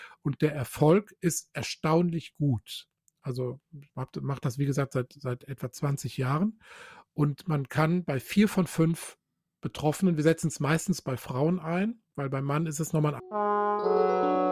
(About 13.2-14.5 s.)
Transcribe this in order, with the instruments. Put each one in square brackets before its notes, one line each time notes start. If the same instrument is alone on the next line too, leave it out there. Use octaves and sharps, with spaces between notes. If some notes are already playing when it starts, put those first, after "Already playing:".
Already playing: [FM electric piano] F#4
[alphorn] G#3
[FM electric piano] G#4
[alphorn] F#3 [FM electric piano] A4
[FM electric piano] A4
B4
D4
D4